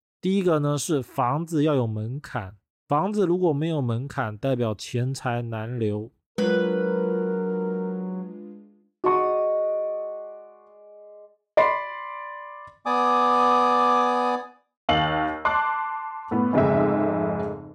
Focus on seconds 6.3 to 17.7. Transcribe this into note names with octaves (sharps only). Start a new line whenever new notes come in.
F#3 G#3 D4 F4 A#4 B4
G#3 F#4 D5 C#6 D#6
D5 B5 C6 C7
B3 D5 G#5 D6 D#6
D#2 F5 E6 F#7
A5 C6 D6 F#6
A2 B3
F1 F2 G#2 C#3 G#3 E5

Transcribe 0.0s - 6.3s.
第一个呢是房子要有门槛，房子如果没有门槛，代表钱财难流。